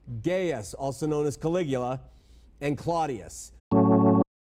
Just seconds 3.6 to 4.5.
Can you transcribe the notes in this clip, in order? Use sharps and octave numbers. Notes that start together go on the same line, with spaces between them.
A2 F#3 A3 C#4